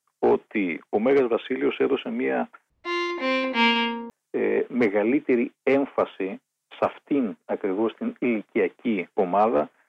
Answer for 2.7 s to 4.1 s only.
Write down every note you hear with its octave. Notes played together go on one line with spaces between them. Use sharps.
F4
C4
A#3